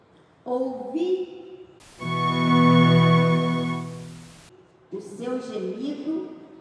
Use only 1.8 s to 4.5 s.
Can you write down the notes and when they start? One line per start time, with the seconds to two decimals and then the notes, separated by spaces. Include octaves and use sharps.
2.00 B2 E3 B3 C#6